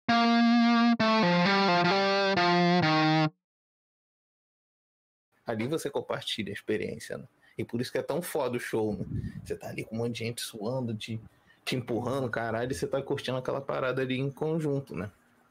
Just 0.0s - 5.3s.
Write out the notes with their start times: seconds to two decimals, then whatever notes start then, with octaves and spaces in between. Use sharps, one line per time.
0.09 A#3
1.00 A3
1.23 F3
1.45 G3
1.68 F3
1.84 F3
1.91 G3
2.37 F3
2.83 D#3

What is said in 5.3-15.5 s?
Ali você compartilha a experiência, né? E por isso que é tão foda o show, né? Você tá ali com um monte de gente suando, te, te empurrando, caralho, e você tá curtindo aquela parada ali em conjunto, né?